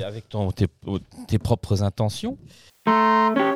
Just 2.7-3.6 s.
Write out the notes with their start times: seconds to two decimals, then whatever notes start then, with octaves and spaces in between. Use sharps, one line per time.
2.87 A3 A#5 C6
3.36 C#4 G4 C#5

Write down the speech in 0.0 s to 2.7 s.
avec ton, tes, tes propres intentions.